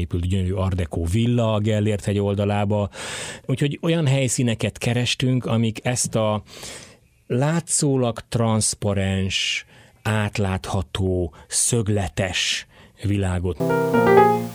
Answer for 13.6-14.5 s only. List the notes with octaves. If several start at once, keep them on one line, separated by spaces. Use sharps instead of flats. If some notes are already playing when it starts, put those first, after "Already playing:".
Already playing: C3 E3
A#4
A#2 F3 A#4
G4
G#4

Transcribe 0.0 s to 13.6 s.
épült gyönyörű Ardeko villa a Gellért hegy oldalába. Úgyhogy olyan helyszíneket kerestünk, amik ezt a látszólag transzparens, átlátható, szögletes világot